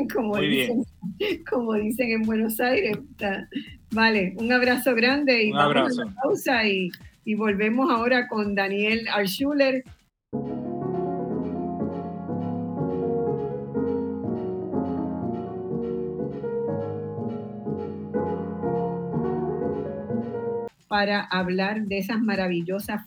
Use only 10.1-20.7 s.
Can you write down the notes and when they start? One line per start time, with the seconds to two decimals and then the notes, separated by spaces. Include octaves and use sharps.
10.33 C#2 C#3 G#3 B3
10.50 D#4
10.65 F4
10.81 C#2 C#3 F3 F#4
10.94 F4
11.06 C#4
11.19 B3
11.30 F2 F3 G#3 D#4
11.55 F4
11.79 F#2 C#3 F3 G#3 C#4
12.28 G#2 F3 G#3 B3
12.77 F2 D#3 F#3 C#4
13.02 A#3
13.26 C#2 C#3 G#3 G#4
13.51 B4
13.74 F2 C#3 G#3 A#4
14.23 A#2 F#3 D#4
14.62 D#4
14.72 F2 C#3 F3 G#3 C#4
14.97 D#4
15.21 A#2 F#3 F4
15.46 F#4
15.70 D#2 D#3 F#3
16.19 C#2 C#3 G#3 B4
16.43 A#4
16.67 G#2 D#3 G#3 C#5
17.17 A#2 G#3
17.66 F#2 D#3 G#3
18.14 F#2 F3 G#3 B4
18.63 C#2 C#3 F3 A#4
19.12 D#2 D#3 F#3 A#4
19.24 F#4
19.36 F4
19.48 G#4
19.61 F#2 C#3 G#3 B4
19.86 C#5
20.09 A#2 G#3 B4
20.34 A#4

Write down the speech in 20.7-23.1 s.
para hablar de esas maravillosas